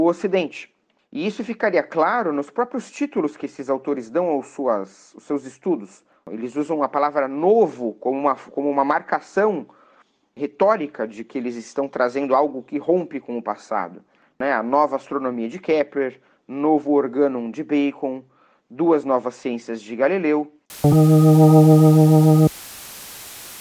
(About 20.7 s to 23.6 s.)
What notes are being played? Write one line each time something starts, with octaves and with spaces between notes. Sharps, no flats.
D3
D#3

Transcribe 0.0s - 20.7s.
Ocidente. E isso ficaria claro nos próprios títulos que esses autores dão aos, suas, aos seus estudos. Eles usam a palavra novo como uma, como uma marcação retórica de que eles estão trazendo algo que rompe com o passado. Né? A nova astronomia de Kepler, novo organum de Bacon, duas novas ciências de Galileu.